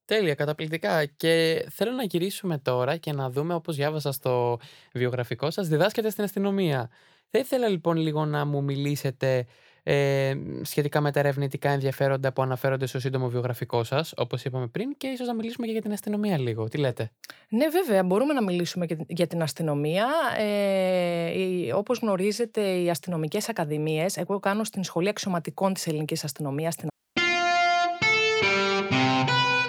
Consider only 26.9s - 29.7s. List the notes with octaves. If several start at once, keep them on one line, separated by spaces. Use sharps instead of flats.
F4
A4
G3
C3
B4